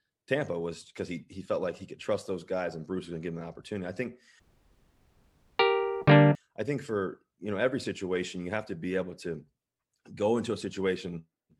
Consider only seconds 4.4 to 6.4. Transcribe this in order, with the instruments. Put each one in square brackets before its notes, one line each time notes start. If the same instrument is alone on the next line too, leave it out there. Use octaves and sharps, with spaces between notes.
[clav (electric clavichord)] G4 A#4
[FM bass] D3 [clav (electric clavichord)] G3 A#3 D4